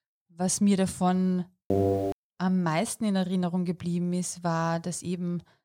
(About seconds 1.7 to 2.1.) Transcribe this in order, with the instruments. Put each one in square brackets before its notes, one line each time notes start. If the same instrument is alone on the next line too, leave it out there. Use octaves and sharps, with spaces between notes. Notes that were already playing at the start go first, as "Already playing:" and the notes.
Already playing: [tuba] G2